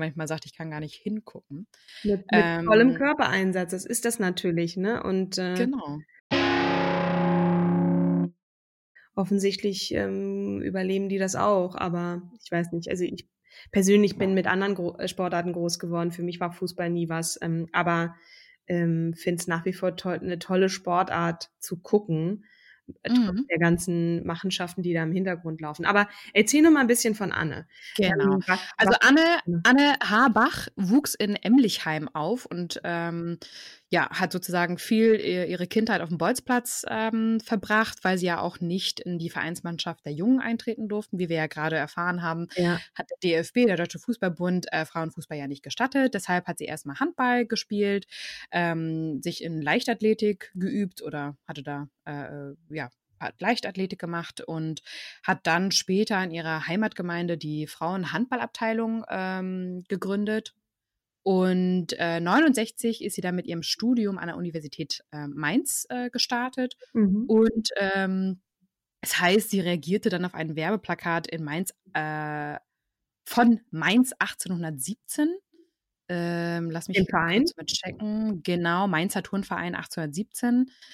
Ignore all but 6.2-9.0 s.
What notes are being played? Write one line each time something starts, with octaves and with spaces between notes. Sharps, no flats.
F3 C#4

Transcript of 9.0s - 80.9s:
offensichtlich ähm, überleben die das auch, aber ich weiß nicht. Also ich persönlich bin mit anderen Gro äh, Sportarten groß geworden. Für mich war Fußball nie was, ähm, aber ähm, finde es nach wie vor to eine tolle Sportart zu gucken, äh, trotz mhm. der ganzen Machenschaften, die da im Hintergrund laufen. Aber erzähl noch mal ein bisschen von Anne. Genau. Ähm, was, also Anne, Anne Habach wuchs in Emlichheim auf und ähm, ja, hat sozusagen viel ihre Kindheit auf dem Bolzplatz ähm, verbracht, weil sie ja auch nicht in die Vereinsmannschaft der Jungen eintreten durften, wie wir ja gerade erfahren haben, ja. hat der DFB, der Deutsche Fußballbund, äh, Frauenfußball ja nicht gestattet. Deshalb hat sie erstmal Handball gespielt, ähm, sich in Leichtathletik geübt oder hatte da äh, ja hat Leichtathletik gemacht und hat dann später in ihrer Heimatgemeinde die Frauenhandballabteilung ähm, gegründet und äh, 69 ist sie dann mit ihrem Studium an der Universität äh, Mainz äh, gestartet. Mhm. Und ähm, es heißt, sie reagierte dann auf ein Werbeplakat in Mainz äh, von Mainz 1817. Ähm, lass mich Den Verein? mal checken. Genau, Mainzer Turnverein 1817.